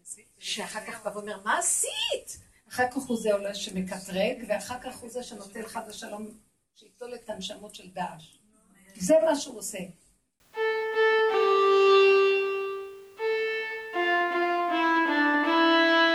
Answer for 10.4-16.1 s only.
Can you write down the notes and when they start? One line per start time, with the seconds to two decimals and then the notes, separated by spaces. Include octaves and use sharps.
10.55 A4
10.93 A4
11.31 G4
13.19 A4
13.94 F4
14.32 F4
14.70 E4
15.08 D4
15.45 E4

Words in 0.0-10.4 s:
שאחר כך בא ואומר, מה עשית? אחר כך הוא זה עולה שמקטרג, ואחר כך הוא זה שנותן חד ושלום, שיטול את הנשמות של דאעש. זה מה שהוא עושה.